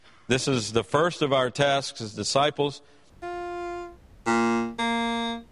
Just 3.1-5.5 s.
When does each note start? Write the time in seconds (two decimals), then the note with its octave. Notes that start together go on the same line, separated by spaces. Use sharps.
3.22 F4
4.26 A#2
4.79 A#3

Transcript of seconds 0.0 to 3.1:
This is the first of our tasks as disciples,